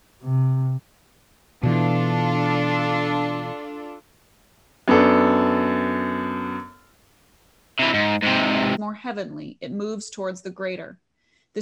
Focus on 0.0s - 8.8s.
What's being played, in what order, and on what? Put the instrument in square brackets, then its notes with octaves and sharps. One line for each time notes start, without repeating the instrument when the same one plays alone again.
[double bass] C3
[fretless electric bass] B2 E3 [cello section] D4 F4 A4
[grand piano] F#2 B3 D4 A4
[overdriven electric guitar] C3 E3
G#2
G#2 C3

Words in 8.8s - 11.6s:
more heavenly, it moves towards the greater. The